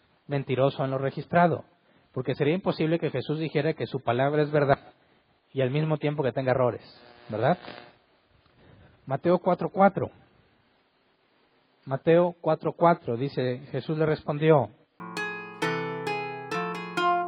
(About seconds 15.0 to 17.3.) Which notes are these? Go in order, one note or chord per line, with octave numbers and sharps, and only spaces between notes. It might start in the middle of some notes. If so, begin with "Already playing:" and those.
Already playing: A2 F3
G#4
C3 E3 A4
G#4
A2 F3 A4
G#4
F4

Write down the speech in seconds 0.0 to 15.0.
mentiroso en lo registrado. Porque sería imposible que Jesús dijera que su palabra es verdad y al mismo tiempo que tenga errores, ¿verdad? Mateo 4:4. Mateo 4:4 dice, Jesús le respondió,